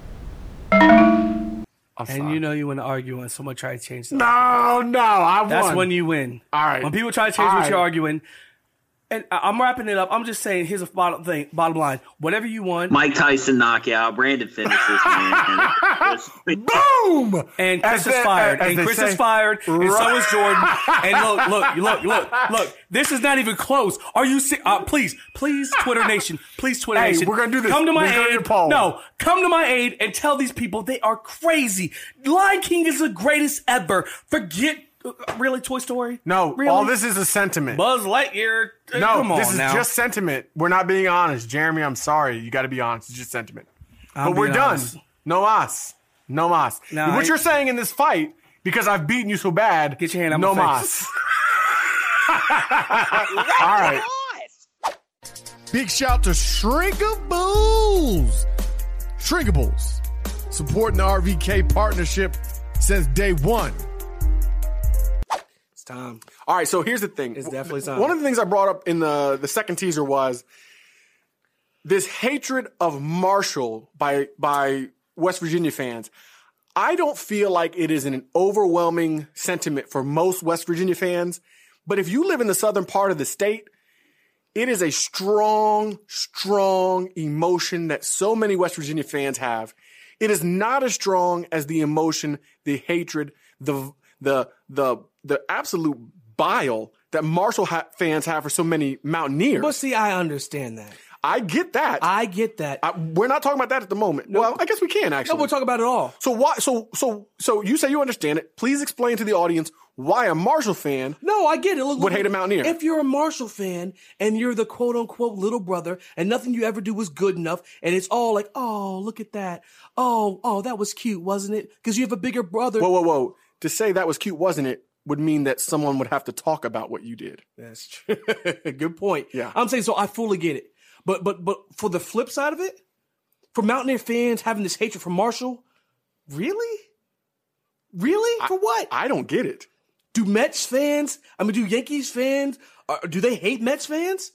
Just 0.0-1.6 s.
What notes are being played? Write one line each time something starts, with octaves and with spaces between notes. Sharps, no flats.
G3
D#4
A3
E4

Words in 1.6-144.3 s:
I'm And sorry. you know you want to argue when someone try to change that. no, no, I won. That's when you win. All right. When people try to change All what you're arguing, and I- I'm wrapping it up. I'm just saying, here's a bottom thing. Bottom line, whatever you want, Mike Tyson knockout. Brandon finishes, man. boom. and Chris As is fired, as and Chris say- is fired, and so is Jordan. And look, look, look, look, look. This is not even close. Are you? Se- uh, please, please, Twitter Nation, please, Twitter Hey, Nation. we're gonna do this. Come to my We're aid. a poll. No, come to my aid and tell these people they are crazy. Lion King is the greatest ever. Forget. Really, Toy Story? No, really? all this is a sentiment. Buzz Lightyear. uh, No, come on this is now. just sentiment. We're not being honest. Jeremy, I'm sorry. You got to be honest. It's just sentiment. I'm but we're being done. No mas. No mas. No, what I- you're saying in this fight, because I've beaten you so bad, Get your hand out no my mas. All right. Big shout to Shrinkables. Shrinkables, supporting the RVK partnership since day one. It's time. All right, so here's the thing. It's definitely time. One of the things I brought up in the the second teaser was this hatred of Marshall by by West Virginia fans. I don't feel like it is an overwhelming sentiment for most West Virginia fans, but if you live in the southern part of the state, it is a strong, strong emotion that so many West Virginia fans have. It is not as strong as the emotion, the hatred, the the the the absolute bile that Marshall ha- fans have for so many Mountaineers. But see, I understand that. I get that. I get that. I- we're not talking about that at the moment. Well, I guess we can actually. no, we'll talk about it all. so why? So so so you say you understand it? Please explain to the audience why a Marshall fan No, I get it. Look, Would look, hate a Mountaineer. If you're a Marshall fan and you're the quote unquote little brother and nothing you ever do was good enough and it's all like, oh, look at that. Oh, oh, that was cute, wasn't it? Because you have a bigger brother. Whoa, whoa, whoa. To say that was cute, wasn't it? Would mean that someone would have to talk about what you did. That's true. good point. Yeah. I'm saying so. I fully get it. But but but for the flip side of it, for Mountaineer fans having this hatred for Marshall? Really? Really? For what? I don't get it. do Mets fans, I mean, do Yankees fans, uh, do they hate Mets fans?